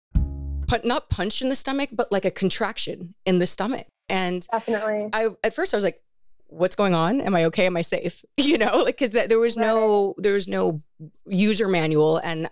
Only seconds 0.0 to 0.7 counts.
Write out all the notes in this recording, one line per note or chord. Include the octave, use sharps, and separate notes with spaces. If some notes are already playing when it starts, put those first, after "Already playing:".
C#2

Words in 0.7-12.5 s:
not punched in the stomach but like a contraction in the stomach. And definitely. I at first i was like what's going on? Am i okay? Am i safe? You know like because there was no there was no user manual and